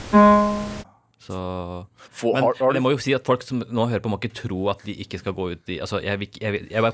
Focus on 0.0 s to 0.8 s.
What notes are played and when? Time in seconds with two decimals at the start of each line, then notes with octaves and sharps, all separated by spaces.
0.13 G#3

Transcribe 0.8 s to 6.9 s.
Så For, Men, har, har men jeg må jo si at folk som nå hører på, må ikke tro at de ikke skal gå ut i Altså, jeg, jeg, jeg bare